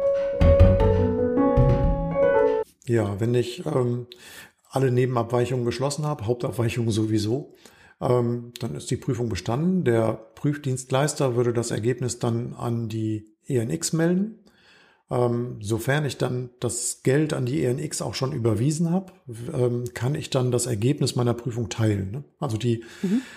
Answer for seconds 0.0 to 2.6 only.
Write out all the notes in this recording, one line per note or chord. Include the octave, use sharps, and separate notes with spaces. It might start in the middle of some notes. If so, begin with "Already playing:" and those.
Already playing: C#5
B4
E2 C#5
F#2 B4
F#2 A4
B3
B3
C#4
B2
B2
E3
C#5
B4
A4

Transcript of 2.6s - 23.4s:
Ja, wenn ich ähm, alle Nebenabweichungen geschlossen habe, Hauptabweichungen sowieso, ähm, dann ist die Prüfung bestanden. Der Prüfdienstleister würde das Ergebnis dann an die ENX melden. Ähm, sofern ich dann das Geld an die ENX auch schon überwiesen habe, ähm, kann ich dann das Ergebnis meiner Prüfung teilen. Ne? Also die, mhm.